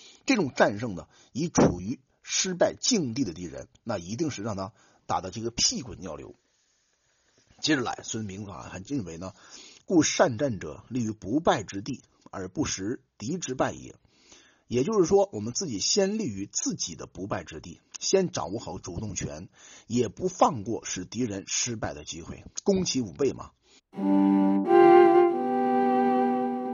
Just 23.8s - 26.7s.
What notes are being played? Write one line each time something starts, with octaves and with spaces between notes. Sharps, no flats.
G3 D4
F4 G4
B3 G4